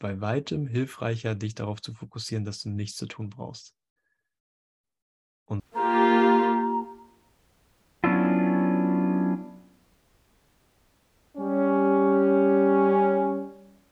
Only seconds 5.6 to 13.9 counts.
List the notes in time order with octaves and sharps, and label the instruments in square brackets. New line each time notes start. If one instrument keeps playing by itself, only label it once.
[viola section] A#3 F4 G4 [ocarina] A#5
[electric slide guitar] F#3 B3 C#4 D4 E4 F4
[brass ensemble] G3 C#4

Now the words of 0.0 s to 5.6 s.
bei weitem hilfreicher, dich darauf zu fokussieren, dass du nichts zu tun brauchst. Und